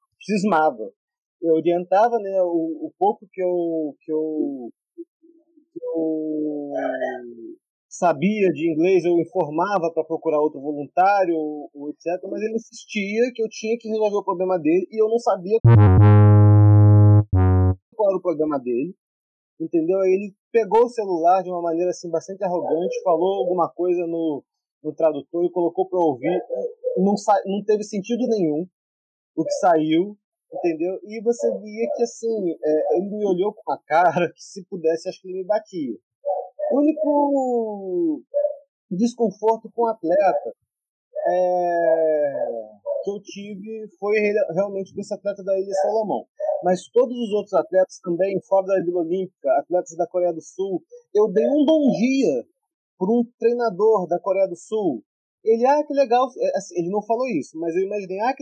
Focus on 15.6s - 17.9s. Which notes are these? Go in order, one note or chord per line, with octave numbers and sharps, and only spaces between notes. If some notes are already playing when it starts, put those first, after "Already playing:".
A#2
G#2
F#2
G#2
F#2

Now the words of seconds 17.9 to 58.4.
qual era o problema dele entendeu? Aí ele pegou o celular de uma maneira assim bastante arrogante, falou alguma coisa no, no tradutor e colocou para ouvir, não, não teve sentido nenhum o que saiu, entendeu? E você via que assim, é, ele me olhou com uma cara que se pudesse acho que ele me batia. O único desconforto com o atleta é, que eu tive foi realmente com esse atleta da Ilha Salomão mas todos os outros atletas também, fora da Vila Olímpica, atletas da Coreia do Sul, eu dei um bom dia por um treinador da Coreia do Sul. Ele, ah, que legal, é, assim, ele não falou isso, mas eu imaginei, ah, que